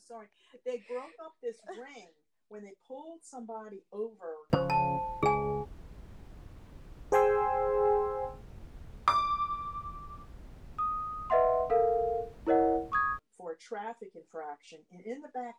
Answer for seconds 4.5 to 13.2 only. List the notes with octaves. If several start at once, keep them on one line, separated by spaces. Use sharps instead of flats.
C#3 F3 C#4 C5
A5
C#2 G#4 G#5
G#4 C5 G5 G#5 C6 E6
D6
D#6
B4 D#5 E5 F#5 C6
A4 A#4 F5
E4 A#4 C#5 D#5 F#5
C#6 D#6 G#6